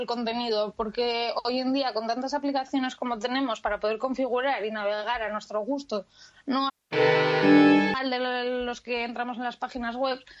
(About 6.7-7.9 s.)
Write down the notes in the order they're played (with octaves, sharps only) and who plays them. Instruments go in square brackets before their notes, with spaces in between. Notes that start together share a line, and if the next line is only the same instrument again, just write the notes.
[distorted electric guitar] C3 [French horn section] D#3 [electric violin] A4 B4
[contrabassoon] G2 [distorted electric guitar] A4 [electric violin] G#5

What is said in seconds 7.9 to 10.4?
al de los que entramos en las páginas web,